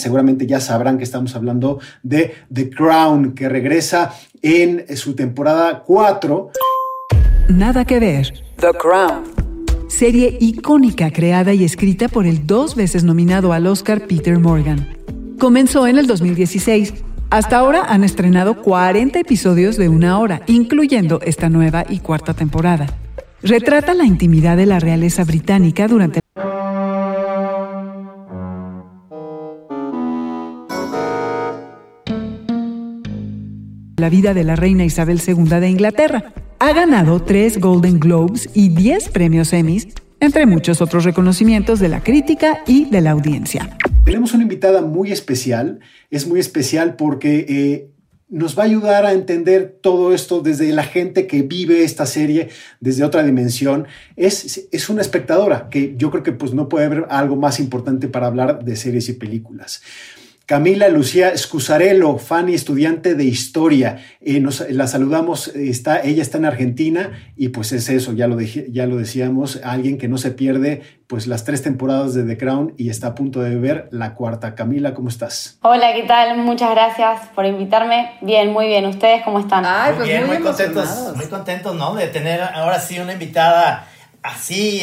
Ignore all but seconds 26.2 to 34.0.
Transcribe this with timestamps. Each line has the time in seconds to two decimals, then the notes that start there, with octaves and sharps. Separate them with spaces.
26.38 G3
28.29 F#2
29.11 D#3 E3
29.70 C#3 D4
29.92 E2 B3
30.70 A1 E2 F#3 A3 B4 F#5 C#6
30.92 A#2 D3 E3 G#4 A#4 F#5
32.07 D1 A3
32.49 A#3
33.05 G#1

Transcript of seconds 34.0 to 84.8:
la vida de la reina Isabel II de Inglaterra. Ha ganado tres Golden Globes y 10 premios Emmys, entre muchos otros reconocimientos de la crítica y de la audiencia. Tenemos una invitada muy especial. Es muy especial porque eh, nos va a ayudar a entender todo esto desde la gente que vive esta serie desde otra dimensión. Es, es una espectadora que yo creo que pues, no puede haber algo más importante para hablar de series y películas. Camila Lucía Escusarello, fan y estudiante de historia. Eh, nos, la saludamos, eh, está, ella está en Argentina y pues es eso, ya lo, dije- ya lo decíamos, alguien que no se pierde pues las tres temporadas de The Crown y está a punto de ver la cuarta. Camila, ¿cómo estás? Hola, ¿qué tal? Muchas gracias por invitarme. Bien, muy bien. ¿Ustedes cómo están? Ay, Muy pues bien, muy, muy, contentos, muy contentos, ¿no? De tener ahora sí una invitada así,